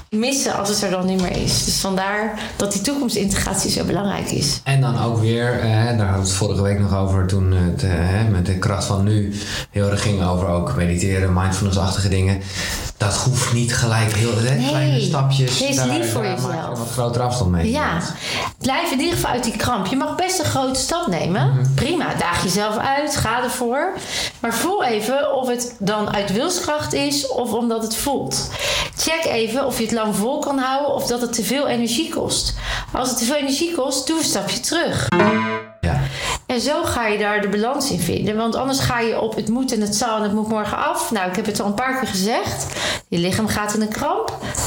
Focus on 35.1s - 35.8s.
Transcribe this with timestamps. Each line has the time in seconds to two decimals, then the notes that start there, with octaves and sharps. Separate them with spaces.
35.12 F3
35.19 G#2
35.27 A2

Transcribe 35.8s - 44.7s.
Ja. En zo ga je daar de balans in vinden. Want anders ga je op het moet en het zal en het moet morgen af. Nou, ik heb het al een paar keer gezegd. Je lichaam gaat in een kramp.